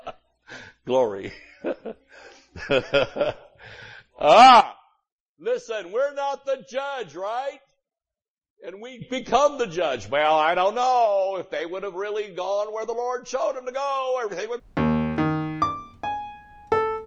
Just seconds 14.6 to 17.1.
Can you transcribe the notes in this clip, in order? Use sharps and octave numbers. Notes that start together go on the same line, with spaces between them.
D#2
D#3
D6
G#5
A4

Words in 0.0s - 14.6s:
Glory. ah! Listen, we're not the judge, right? And we become the judge. Well, I don't know. If they would have really gone where the Lord showed them to go, everything would